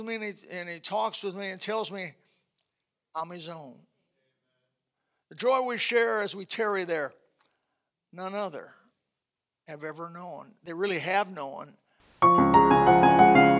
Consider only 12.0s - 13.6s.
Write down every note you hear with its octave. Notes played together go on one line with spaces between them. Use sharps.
F3 C#6
C#2
G#3 A#5
C#3 G#5
F3 F#5
C#2 G#5
G#3 F#5
C#3 F5